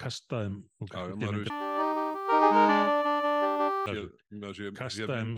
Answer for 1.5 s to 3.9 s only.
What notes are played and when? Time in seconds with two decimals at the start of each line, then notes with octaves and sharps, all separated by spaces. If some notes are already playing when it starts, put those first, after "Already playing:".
Already playing: D4 D5
1.61 G4
1.78 D#4
1.96 G4
2.14 G4
2.28 D#4 A#4
2.42 G#4
2.51 G#3 A#4
2.68 D4 D5
2.86 D4
3.05 D4
3.23 D4
3.42 G4
3.59 G4